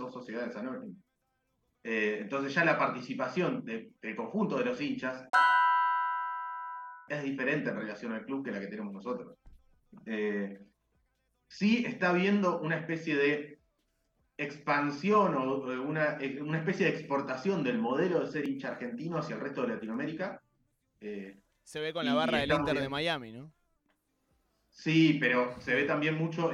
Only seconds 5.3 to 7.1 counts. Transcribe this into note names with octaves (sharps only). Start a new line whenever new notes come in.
F#5 B5 E6 F#6 G6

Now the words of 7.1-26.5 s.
es diferente en relación al club que la que tenemos nosotros. Eh, sí está habiendo una especie de expansión o una, una, especie de exportación del modelo de ser hincha argentino hacia el resto de Latinoamérica. Eh, se ve con la barra del Inter de Miami, ¿no? Sí, pero se ve también mucho